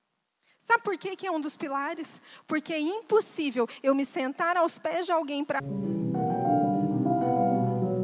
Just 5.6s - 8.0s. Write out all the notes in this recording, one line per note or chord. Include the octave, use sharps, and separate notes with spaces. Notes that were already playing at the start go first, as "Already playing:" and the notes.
Already playing: C#3
G3
E3
C3
A#3 F#5
F#3 G5
D3 F5
G3
D#3
C3
E4 F5
B3 F#5
G3 F5
B2
B3
F#3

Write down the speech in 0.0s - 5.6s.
Sabe por que, que é um dos pilares? Porque é impossível eu me sentar aos pés de alguém para